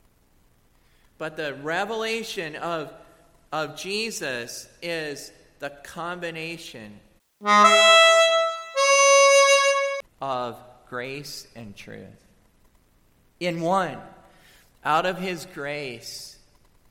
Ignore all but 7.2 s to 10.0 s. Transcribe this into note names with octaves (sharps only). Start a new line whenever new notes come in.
G#3
E5
C#5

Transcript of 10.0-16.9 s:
of grace and truth. In one, out of his grace